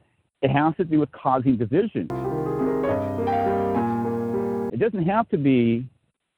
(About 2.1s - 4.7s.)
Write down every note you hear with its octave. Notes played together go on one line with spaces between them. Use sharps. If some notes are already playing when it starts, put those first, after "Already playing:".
Already playing: C2 F4
G4
D#3
G#4
C3 G#4
A#4
C#5
G2 D#5
A#3
G5
F5
G3
A#2 G#5
A#3
G3